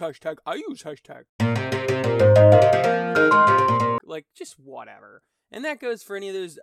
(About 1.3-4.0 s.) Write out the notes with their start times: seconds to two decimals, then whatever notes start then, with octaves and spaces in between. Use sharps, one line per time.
1.40 A#2
1.56 C3
1.72 C3
1.88 C3
2.04 A#2
2.19 G#2 C5
2.36 G#2 D#5
2.52 A#2 F5
2.62 C3
2.73 C3 F3
2.84 F3 A#3
3.15 D#3 G#3 F6
3.31 D#3 G#3 C6
3.47 C3 F3
3.58 C3
3.68 A#2
3.80 A#2